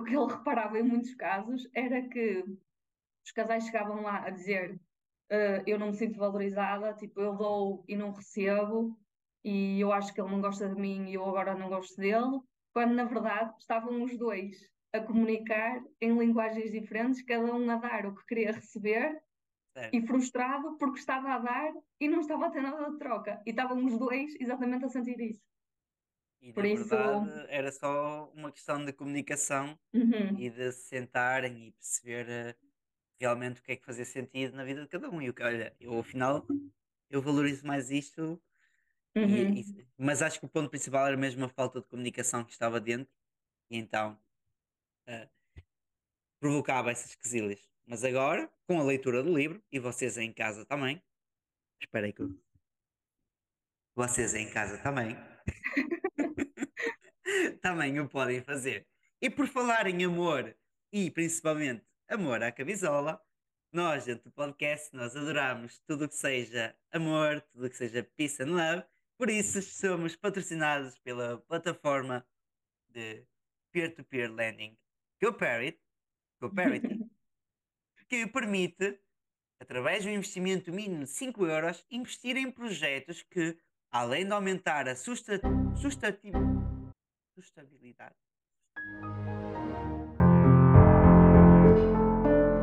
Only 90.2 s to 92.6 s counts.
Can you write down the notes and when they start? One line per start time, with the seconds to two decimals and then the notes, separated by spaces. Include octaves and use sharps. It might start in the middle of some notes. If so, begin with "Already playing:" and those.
Already playing: F2 C3
90.44 C3
90.74 F1
91.03 F2
91.34 F2
91.64 A3
91.95 A4
92.25 D4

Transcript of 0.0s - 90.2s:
o que ele reparava em muitos casos era que os casais chegavam lá a dizer uh, eu não me sinto valorizada, tipo, eu dou e não recebo, e eu acho que ele não gosta de mim e eu agora não gosto dele, quando na verdade estavam os dois a comunicar em linguagens diferentes, cada um a dar o que queria receber certo. e frustrado porque estava a dar e não estava a ter nada de troca. E estavam os dois exatamente a sentir isso. E Por na isso- verdade era só uma questão de comunicação Uhum, e de se sentarem e perceber eh, realmente o que é que fazia sentido na vida de cada um. E o que, olha, eu afinal eu valorizo mais isto, e- uhum. e- mas acho que o ponto principal era mesmo a falta de comunicação que estava dentro, e então eh, provocava essas quesilhas. Mas agora, com a leitura do livro, e vocês em casa também, espera aí que eu... Vocês em casa também. também o podem fazer. E por falar em amor, e principalmente amor à camisola, nós, dentro do podcast, nós adoramos tudo o que seja amor, tudo o que seja peace and love, por isso somos patrocinados pela plataforma de peer-to-peer lending GoParity, GoParity que permite, através de um investimento mínimo de 5 euros, investir em projetos que, além de aumentar a susta- sustentabilidade, Sustentabilidade.